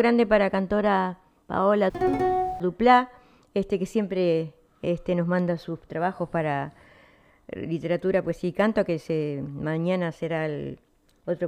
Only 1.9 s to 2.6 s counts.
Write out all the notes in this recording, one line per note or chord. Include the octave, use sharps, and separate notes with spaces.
F4
F#4
C#4
A4
F#4